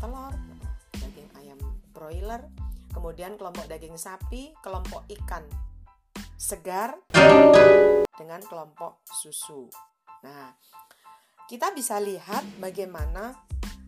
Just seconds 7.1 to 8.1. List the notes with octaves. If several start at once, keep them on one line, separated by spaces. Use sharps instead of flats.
C#4 D#4 F#4 D5 F5 G5
D4
G#4 B4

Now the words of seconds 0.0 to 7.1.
telur, daging ayam broiler, kemudian kelompok daging sapi, kelompok ikan segar